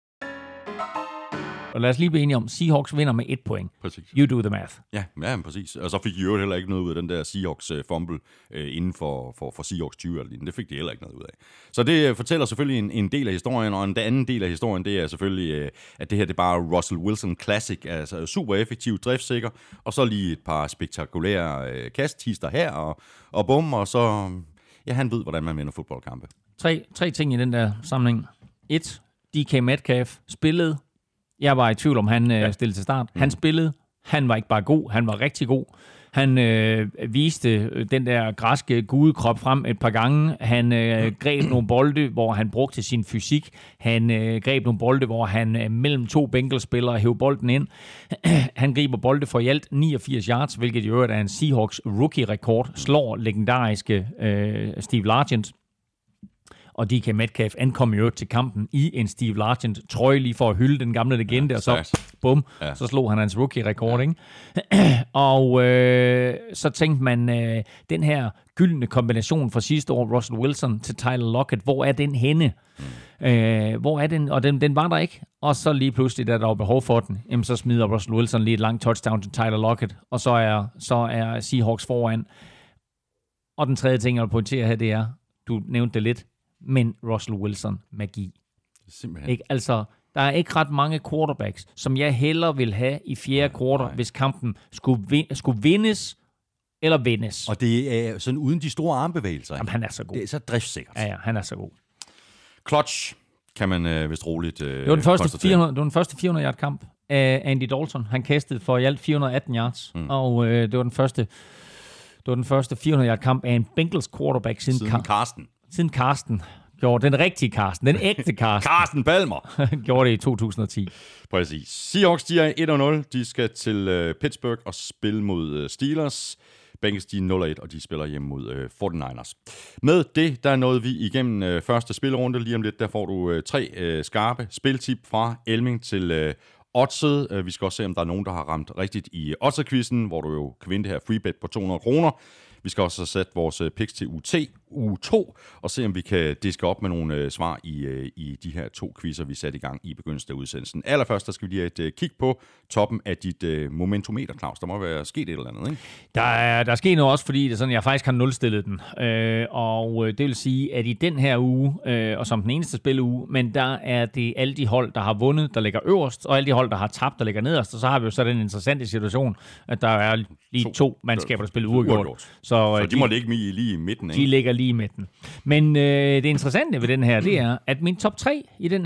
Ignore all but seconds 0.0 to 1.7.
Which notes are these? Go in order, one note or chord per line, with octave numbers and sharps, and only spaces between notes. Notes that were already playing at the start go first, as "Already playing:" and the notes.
F1 C#4 G#6 A6
B1 G#3
E5 F#5 A#5 C6 D#6 E6
D#4 C5 D#5 A5 A#5 C6
D2 G#2 D3 F#3 F#6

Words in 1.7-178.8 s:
Og lad os lige blive enige om, Seahawks vinder med et point. Præcis. You do the math. Ja, ja, præcis. Og så fik de jo heller ikke noget ud af den der Seahawks uh, fumble uh, inden for, for, for Seahawks 20 eller. Det fik de heller ikke noget ud af. Så det uh, fortæller selvfølgelig en, en del af historien, og en anden del af historien, det er selvfølgelig, uh, at det her det er bare Russell Wilson Classic, altså super effektiv, driftsikker, og så lige et par spektakulære uh, kasthister her, og, og bum, og så, ja, han ved, hvordan man vinder fodboldkampe. Tre, tre ting i den der samling. Et, DK Metcalf spillede. Jeg var i tvivl om, han øh, stillede til start. Han spillede. Han var ikke bare god, han var rigtig god. Han øh, viste øh, den der græske gudekrop frem et par gange. Han øh, greb nogle bolde, hvor han brugte sin fysik. Han øh, greb nogle bolde, hvor han øh, mellem to Bengals-spillere hævde bolden ind. han griber bolde for i alt 89 yards, hvilket i øvrigt er en Seahawks rookie-rekord. Slår legendariske øh, Steve Largent. Og DK Metcalf ankom jo til kampen i en Steve Largent trøje lige for at hylde den gamle legende, ja, og så bum, Ja. ja. så slog han hans rookie-rekord, ikke? og øh, så tænkte man, øh, den her gyldne kombination fra sidste år, Russell Wilson til Tyler Lockett, hvor er den henne? Mm. Øh, hvor er den? Og den, den var der ikke. Og så lige pludselig, da der var behov for den, jamen, så smider Russell Wilson lige et langt touchdown til Tyler Lockett, og så er, så er Seahawks foran. Og den tredje ting, jeg vil pointere her, det er, du nævnte det lidt, men Russell Wilson magi. Simpelthen. Ikke? Altså, der er ikke ret mange quarterbacks, som jeg hellere vil have i fjerde kvartal, hvis kampen skulle, vin- skulle vindes eller vindes. Og det er sådan uden de store armbevægelser. Jamen, han er så god. Det er så driftssikkert. Ja, ja, han er så god. Clutch kan man øh, vist roligt øh, Det var den første, konstatere. 400, det var den første 400 yard kamp af Andy Dalton. Han kastede for i alt 418 yards, mm. og øh, det var den første det var den første 400 yard kamp af en Bengals quarterback siden, Siden siden, Carsten. Siden Carsten gjorde den rigtige Carsten, den ægte Carsten, Carsten Balmer. gjorde det i 2010. Præcis. Seahawks, de er 1-0. De skal til øh, Pittsburgh og spille mod øh, Steelers. Bengals, de er 0-1, og de spiller hjemme mod øh, 49ers. Med det, der nåede vi igennem øh, første spillerunde. Lige om lidt, der får du øh, tre øh, skarpe spiltip fra Elming til øh, Oddset. Øh, vi skal også se, om der er nogen, der har ramt rigtigt i Oddset-quizzen, hvor du jo kan vinde det her freebet på 200 kroner. Vi skal også have sat vores øh, picks til UT, U2, og se, om vi kan diske op med nogle øh, svar i, øh, i de her to quizzer, vi satte i gang i begyndelsen af udsendelsen. Allerførst, der skal vi lige et øh, kig på toppen af dit øh, momentometer, Claus. Der må være sket et eller andet, ikke? Der er, der er sket noget også, fordi det er sådan, jeg faktisk har nulstillet den. Øh, og øh, det vil sige, at i den her uge, øh, og som den eneste spilleuge, men der er det alle de hold, der har vundet, der ligger øverst, og alle de hold, der har tabt, der ligger nederst. Og så har vi jo så den interessante situation, at der er lige To. to, mandskaber, der spiller Uafgjort. Så, Så øh, de må ligge lige, i midten, de ikke? ligger lige i midten. Men øh, det interessante ved den her, det er, at min top 3 i den